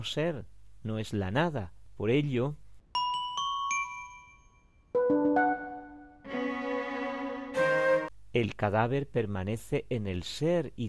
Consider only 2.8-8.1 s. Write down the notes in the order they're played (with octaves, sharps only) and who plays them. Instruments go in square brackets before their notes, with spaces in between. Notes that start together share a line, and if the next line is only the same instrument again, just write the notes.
[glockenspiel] B5
F#7
C#6
D7
[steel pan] B4
D4
D4
F#5
[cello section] B3 C#4 B4
[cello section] D#3 A#4 [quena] C5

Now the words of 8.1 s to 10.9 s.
el cadáver permanece en el ser y